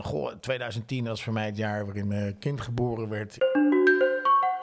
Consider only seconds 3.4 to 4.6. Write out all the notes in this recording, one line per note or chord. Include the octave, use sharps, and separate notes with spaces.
C5
D4
F#4
G6
C5
C#6
F#5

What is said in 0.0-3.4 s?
Goh, 2010 was voor mij het jaar waarin mijn kind geboren werd.